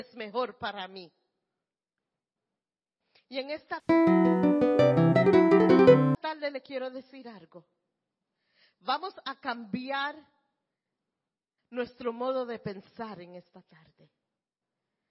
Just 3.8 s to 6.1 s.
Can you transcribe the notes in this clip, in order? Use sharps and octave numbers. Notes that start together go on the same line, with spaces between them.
E4
F#3
B3
D4
B3
C3 D5
E3
F#3 E5
G4
E4 F#4
F#3 G4
A4
C4 F#4
G4
D3 B4